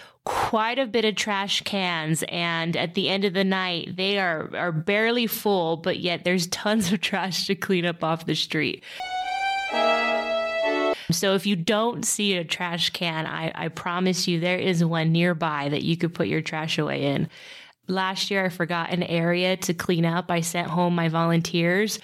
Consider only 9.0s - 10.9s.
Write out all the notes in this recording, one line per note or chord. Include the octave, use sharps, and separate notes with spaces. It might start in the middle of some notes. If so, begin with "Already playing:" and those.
Already playing: F#5
G5
A#3 D#4 G#4 E5
E5
D4 F#4 A4